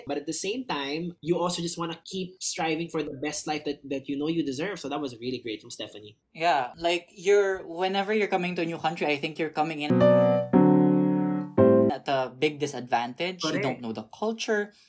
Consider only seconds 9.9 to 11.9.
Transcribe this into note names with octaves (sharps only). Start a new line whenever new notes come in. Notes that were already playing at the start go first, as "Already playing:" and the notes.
Already playing: B2 F#3 C4
D5
D3 F#3 C4
A2 G3 C4 C5